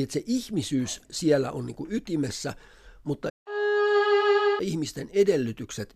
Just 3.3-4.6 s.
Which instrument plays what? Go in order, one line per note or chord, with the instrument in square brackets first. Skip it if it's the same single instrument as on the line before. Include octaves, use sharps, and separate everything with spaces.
[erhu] G#4